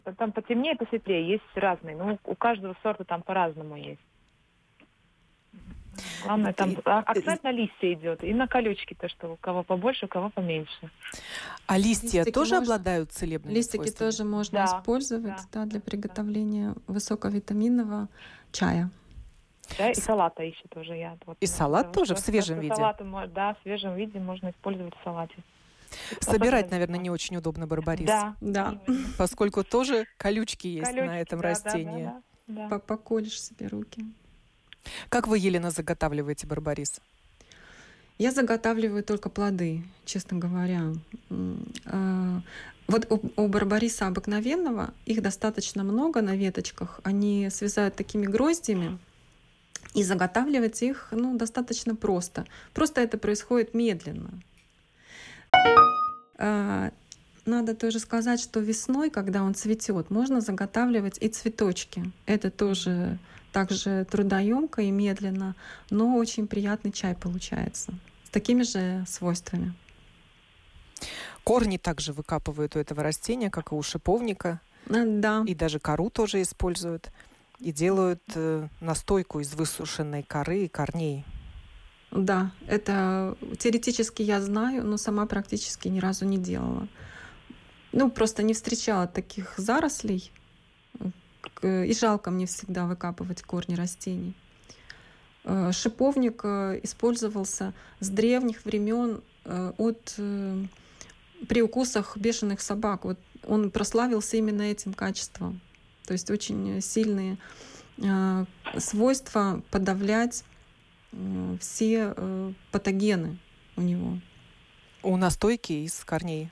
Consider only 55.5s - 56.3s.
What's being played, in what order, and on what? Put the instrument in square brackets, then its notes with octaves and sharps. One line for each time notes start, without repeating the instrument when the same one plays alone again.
[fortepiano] F#5
A#4
D#6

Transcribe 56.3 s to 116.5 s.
А, надо тоже сказать, что весной, когда он цветет, можно заготавливать и цветочки. Это тоже также трудоемко и медленно, но очень приятный чай получается с такими же свойствами. Корни также выкапывают у этого растения, как и у шиповника. Да. И даже кору тоже используют. И делают э, настойку из высушенной коры и корней. Да, это теоретически я знаю, но сама практически ни разу не делала. Ну, просто не встречала таких зарослей. И жалко мне всегда выкапывать корни растений. Э, шиповник э, использовался с древних времен от при укусах бешеных собак. Вот он прославился именно этим качеством. То есть очень сильные э, свойства подавлять э, все э, патогены у него. У настойки из корней